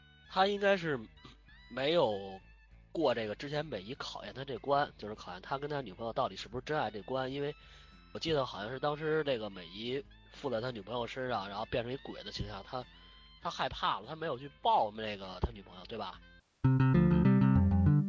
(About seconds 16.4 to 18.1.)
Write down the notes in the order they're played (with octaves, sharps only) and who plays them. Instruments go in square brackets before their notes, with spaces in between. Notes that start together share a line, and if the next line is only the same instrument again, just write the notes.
[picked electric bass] C3
C3
D2 F3
D2
C3 G3
C3
F2
F2
D3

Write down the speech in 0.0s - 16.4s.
他应该是没有过这个之前美姨考验他这关，就是考验他跟他女朋友到底是不是真爱这关。因为我记得好像是当时这个美姨附在他女朋友身上，然后变成一鬼的形象，他他害怕了，他没有去抱那个他女朋友，对吧？